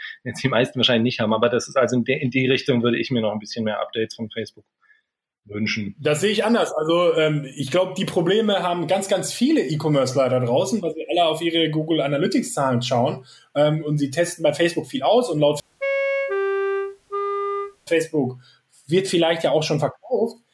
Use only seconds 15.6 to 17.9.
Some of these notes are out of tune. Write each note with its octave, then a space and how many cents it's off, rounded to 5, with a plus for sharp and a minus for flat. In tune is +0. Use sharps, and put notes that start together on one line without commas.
C#5 -15
G4 +5
G4 +45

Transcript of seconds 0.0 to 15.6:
jetzt die meisten wahrscheinlich nicht haben. Aber das ist also in, de, in die Richtung würde ich mir noch ein bisschen mehr Updates von Facebook wünschen. Das sehe ich anders. Also ähm, ich glaube, die Probleme haben ganz, ganz viele E-Commerce-Leiter draußen, weil sie alle auf ihre Google Analytics-Zahlen schauen ähm, und sie testen bei Facebook viel aus und laut